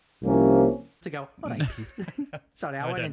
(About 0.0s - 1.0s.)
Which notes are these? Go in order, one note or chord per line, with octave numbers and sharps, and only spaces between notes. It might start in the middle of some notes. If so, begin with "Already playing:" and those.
C2 C3 F3 A#3 C#4